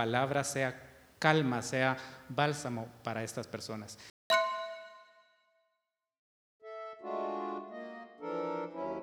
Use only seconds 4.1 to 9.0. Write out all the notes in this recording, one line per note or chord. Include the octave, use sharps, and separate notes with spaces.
E5 C6 F#6 C#7
A4 E5
G#3 A3 D4 F4 F#4
A#3 D#5
E3 F3 D4 A4 A#4
D#2 F#3 C#4 E4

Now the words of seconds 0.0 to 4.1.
palabra sea calma, sea bálsamo para estas personas.